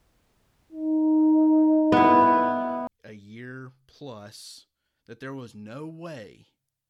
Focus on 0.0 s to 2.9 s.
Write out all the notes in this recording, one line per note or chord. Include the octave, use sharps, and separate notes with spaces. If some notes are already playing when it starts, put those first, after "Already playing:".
D#4
B3 E4